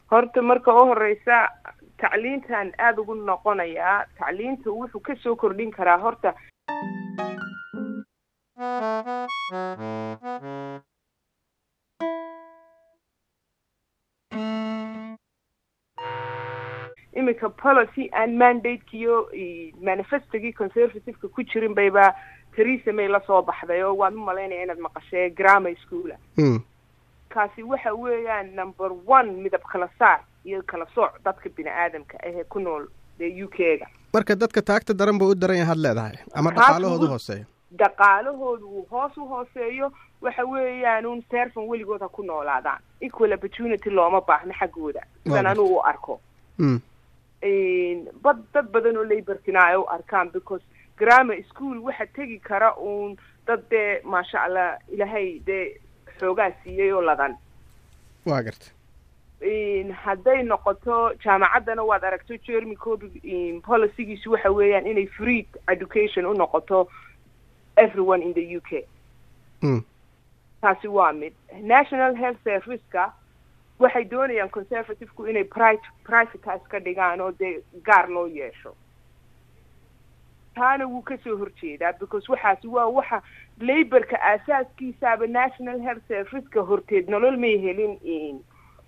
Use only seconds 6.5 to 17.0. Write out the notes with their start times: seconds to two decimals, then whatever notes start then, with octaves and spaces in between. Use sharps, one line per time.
6.68 D4 D5 A5 A#5 A6
6.82 F3 G3 B3
7.18 F#4 D#5 G#5
7.38 F6 F#6
7.74 G#3 A3 C4
8.59 B3
8.79 A3
9.06 B3
9.28 C#6
9.51 F#3
9.76 A2
10.23 B3
10.40 C#3
12.00 E4
14.32 A3
15.98 A2 C3 B4 A#5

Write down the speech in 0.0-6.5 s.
Horta marka u horeysa tacliintan aada ugu noqonayaa tacliinta wuxuu ka soo kordhin karaa horta